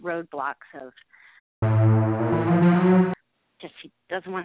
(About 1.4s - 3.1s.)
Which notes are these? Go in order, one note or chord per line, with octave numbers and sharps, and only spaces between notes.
A2
A#2
E3
F3
F3
F#3